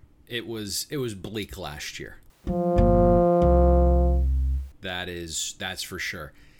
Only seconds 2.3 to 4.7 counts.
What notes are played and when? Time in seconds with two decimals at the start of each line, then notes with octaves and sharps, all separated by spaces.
2.47 F3 F#3
2.76 G1 A#2
3.42 C2